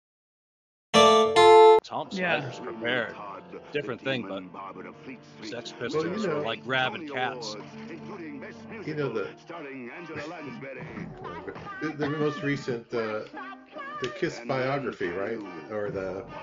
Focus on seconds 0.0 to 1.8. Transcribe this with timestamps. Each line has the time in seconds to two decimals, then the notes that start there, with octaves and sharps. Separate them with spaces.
0.94 A3 A#3 D5
1.36 F4 A4